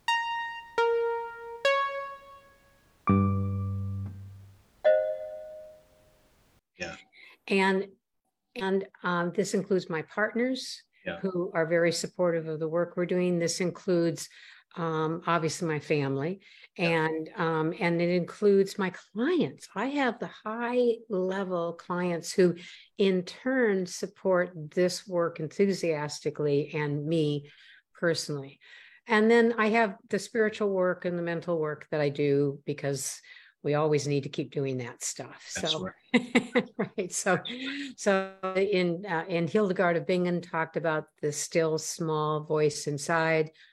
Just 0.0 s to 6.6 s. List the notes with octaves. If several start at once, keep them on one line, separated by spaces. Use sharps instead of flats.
A#5
A#4
C#5
G2 D6
C5 D#5 F#5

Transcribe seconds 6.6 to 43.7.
Yeah. And and um, this includes my partners Yeah. who are very supportive of the work we're doing. This includes um, obviously my family and um, and it includes my clients. I have the high level clients who in turn support this work enthusiastically and me personally. And then I have the spiritual work and the mental work that I do because we always need to keep doing that stuff. That's so right. right. So so in uh, in Hildegard of Bingen talked about the still small voice inside.